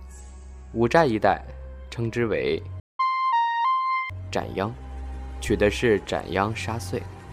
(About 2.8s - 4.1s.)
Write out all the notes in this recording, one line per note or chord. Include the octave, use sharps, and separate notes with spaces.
C6
A#5
C6